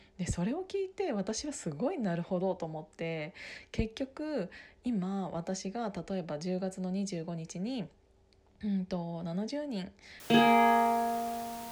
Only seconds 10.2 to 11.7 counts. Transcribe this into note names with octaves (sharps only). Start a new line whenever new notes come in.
A#3 G#4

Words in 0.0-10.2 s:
でそれを聞いて私はすごいなるほどと思って結局 今私が例えば10月の25日に うんと70人